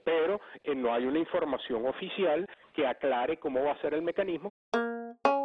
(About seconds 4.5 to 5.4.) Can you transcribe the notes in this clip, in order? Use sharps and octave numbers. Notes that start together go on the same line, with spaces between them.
A#3
C#4